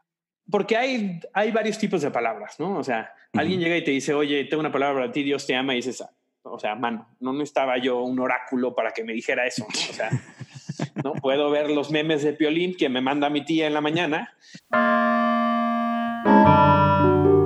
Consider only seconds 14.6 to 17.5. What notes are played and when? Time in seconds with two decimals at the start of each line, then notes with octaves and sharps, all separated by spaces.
14.73 A#3 D#5 C6 F6 A6
16.25 G#3 C4 C#4 E4 D#5 A5 A#5
16.44 F#2 D3 G3 B5 D6 D7
17.00 D4 F#4
17.25 G4 A#4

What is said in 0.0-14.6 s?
porque hay, hay varios tipos de palabras, ¿no? O sea, alguien llega y te dice, oye, tengo una palabra para ti, Dios te ama y dices, o sea, mano, no estaba yo un oráculo para que me dijera eso, ¿no? O sea, no puedo ver los memes de Piolín que me manda mi tía en la mañana